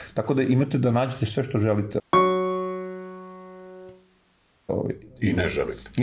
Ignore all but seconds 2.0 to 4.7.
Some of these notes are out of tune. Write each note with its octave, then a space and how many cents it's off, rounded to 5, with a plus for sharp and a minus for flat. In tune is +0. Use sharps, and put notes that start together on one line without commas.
F#3 +0 C#6 +0